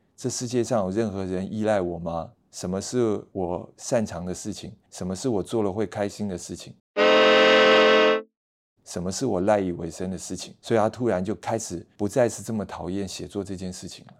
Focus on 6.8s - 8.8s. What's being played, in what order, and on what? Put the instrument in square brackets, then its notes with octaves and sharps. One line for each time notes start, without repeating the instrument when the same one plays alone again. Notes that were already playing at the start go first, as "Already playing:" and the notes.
[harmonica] A3 C4 D#4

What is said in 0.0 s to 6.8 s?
这世界上有任何人依赖我吗？什么是我擅长的事情？什么是我做了会开心的事情？